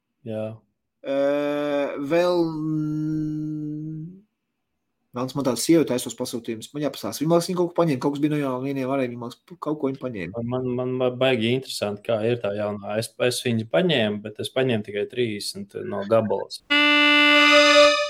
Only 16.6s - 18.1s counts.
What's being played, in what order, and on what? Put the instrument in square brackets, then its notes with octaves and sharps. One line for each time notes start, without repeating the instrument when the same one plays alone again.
[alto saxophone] D4
[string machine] D5 D#6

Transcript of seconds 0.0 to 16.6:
Jā. Uh, vēl Mans man tāds sieva taisos pasūtījums. Man jāpasās. Viņa mākslinieki kaut ko paņēma. Kaut kas bija no jaunā vieniem varēja. Viņa mākslinieki kaut ko viņa paņēma. Man, man baigi interesanti, kā ir tā jaunā. Es, es viņu paņēmu, bet es paņēmu tikai 30 no gabalas.